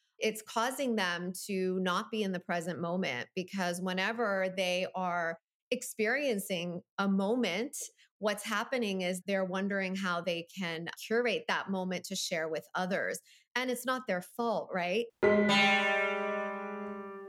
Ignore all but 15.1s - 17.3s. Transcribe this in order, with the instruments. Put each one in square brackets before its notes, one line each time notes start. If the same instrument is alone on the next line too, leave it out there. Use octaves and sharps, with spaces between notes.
[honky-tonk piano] G#3 B6
[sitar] G3